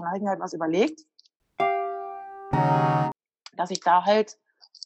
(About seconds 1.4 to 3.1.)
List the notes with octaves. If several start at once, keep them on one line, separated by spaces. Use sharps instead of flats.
G4 F5
D#2 C#3 F#3 C#4 D#4 A#5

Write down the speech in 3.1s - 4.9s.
dass ich da halt